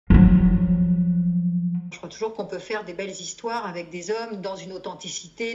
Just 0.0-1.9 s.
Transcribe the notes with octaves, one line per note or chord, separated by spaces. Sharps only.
F3 F#3